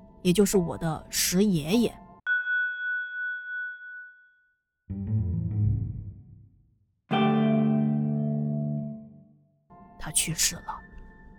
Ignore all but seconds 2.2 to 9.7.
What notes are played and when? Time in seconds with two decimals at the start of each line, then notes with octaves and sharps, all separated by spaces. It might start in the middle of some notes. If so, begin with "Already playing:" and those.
2.27 F#6
4.90 G2
5.07 A2
5.18 F2
5.33 E3
5.51 G#2
5.64 C2
5.77 F#1
7.11 D2 G2 A3 G4 G5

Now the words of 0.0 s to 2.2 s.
也就是我的石爷爷，